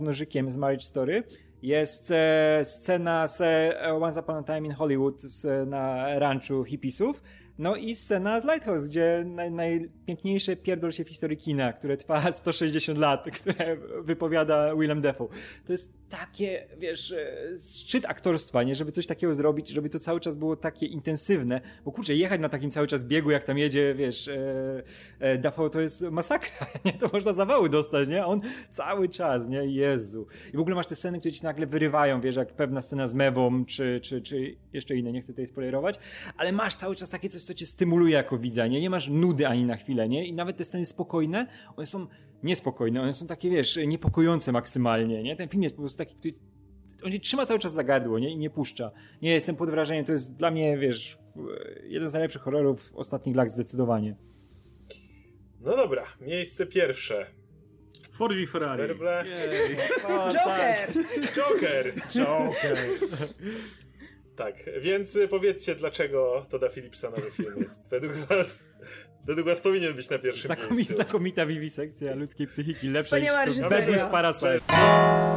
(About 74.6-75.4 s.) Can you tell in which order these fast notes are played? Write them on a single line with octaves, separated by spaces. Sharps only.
F4 E3 F#4 F#3 G#3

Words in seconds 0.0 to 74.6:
nożykiem z Marriage Story, jest e, scena z e, Once Upon a Time in Hollywood z, na ranchu hippiesów, no i scena z Lighthouse, gdzie naj, najpiękniejsze pierdol się w historii kina, które trwa 160 lat, które wypowiada Willem Dafoe. To jest takie, wiesz, e, szczyt aktorstwa, nie? Żeby coś takiego zrobić, żeby to cały czas było takie intensywne, bo kurczę, jechać na takim cały czas biegu, jak tam jedzie, wiesz, e, e, to jest masakra, nie? To można zawały dostać, nie? On cały czas, nie? Jezu. I w ogóle masz te sceny, które ci nagle wyrywają, wiesz, jak pewna scena z Mewą, czy, czy, czy jeszcze inne, nie chcę tutaj spoilerować, ale masz cały czas takie coś, co cię stymuluje jako widza, nie? Nie masz nudy ani na chwilę, nie? I nawet te sceny spokojne, one są niespokojne, one są takie, wiesz, niepokojące maksymalnie, nie? Ten film jest po prostu taki, który on się trzyma cały czas za gardło, nie? I nie puszcza. Nie, jestem pod wrażeniem, to jest dla mnie, wiesz, jeden z najlepszych horrorów ostatnich lat zdecydowanie. No dobra, miejsce pierwsze. Ford v Ferrari. Werble. Joker! Joker! Joker. Tak, więc powiedzcie, dlaczego Toda Philipsa nowy film jest. Według was, według was powinien być na pierwszym Znakomi, miejscu. znakomita wiwisekcja ludzkiej psychiki, lepsza Wspaniała niż. Bezus Parasite.